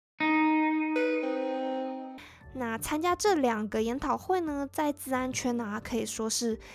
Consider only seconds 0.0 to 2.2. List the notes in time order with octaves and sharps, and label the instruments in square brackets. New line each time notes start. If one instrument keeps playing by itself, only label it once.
[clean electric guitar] D#4
[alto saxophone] B4
C4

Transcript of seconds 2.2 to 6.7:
那参加这两个研讨会呢，在治安圈呢，可以说是